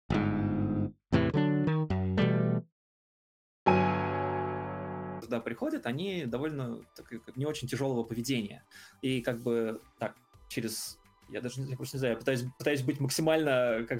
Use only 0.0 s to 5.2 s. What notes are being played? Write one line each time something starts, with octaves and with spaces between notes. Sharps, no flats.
G1 G#2
E2 A2 C3 E3
D3 F#3 D4
D#3
F#2
B2 E3 G3 A3
G1 F#3 G#5 D#7